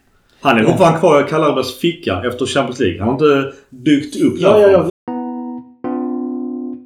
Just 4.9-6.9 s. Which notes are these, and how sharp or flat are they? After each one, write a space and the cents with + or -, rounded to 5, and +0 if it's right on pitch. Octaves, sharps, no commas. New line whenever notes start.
B3 +0 E4 -20 A#5 +0
B3 +40 D4 -20 F4 +0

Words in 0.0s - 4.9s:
Han är fortfarande kvar i Calabres ficka efter Champions League. Han har inte dykt upp Ja, ja, ja.